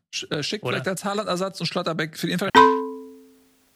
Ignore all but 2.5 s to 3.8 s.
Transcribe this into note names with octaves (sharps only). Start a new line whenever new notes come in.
C4 A4 B5 C6